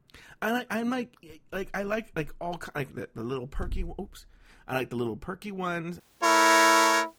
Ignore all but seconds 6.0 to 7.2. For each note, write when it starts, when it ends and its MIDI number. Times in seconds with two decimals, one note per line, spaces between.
6.23 6.99 57
6.23 7.06 64
6.23 6.99 70
6.23 6.99 73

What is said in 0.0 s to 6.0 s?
I like. I'm like like I like like all like the, the little perky. Oops. I like the little perky ones.